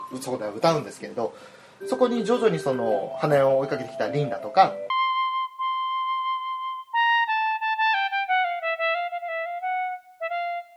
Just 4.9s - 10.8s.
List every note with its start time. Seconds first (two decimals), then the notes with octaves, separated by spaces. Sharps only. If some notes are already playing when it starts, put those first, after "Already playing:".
Already playing: C6
5.59 C6
6.93 A#5
7.27 A5
7.60 A5
7.78 A5
7.94 G5
8.11 G5
8.28 F#5
8.44 F5
8.61 E5
8.78 E5
8.95 F5
9.11 F5
9.21 F5
9.28 E5
9.46 F5
9.61 F#5
10.20 E5
10.29 F5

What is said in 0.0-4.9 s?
そこでは歌うんですけれどそこに徐々にその花江を追いかけてきたリンダとか